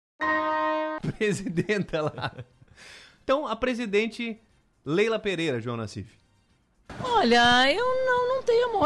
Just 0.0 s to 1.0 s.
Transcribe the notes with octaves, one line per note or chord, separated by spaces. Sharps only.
D#4 C6 A#6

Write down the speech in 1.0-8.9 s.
presidenta lá. Então, a presidente Leila Pereira, João Nassif. Olha, eu não, não tenho.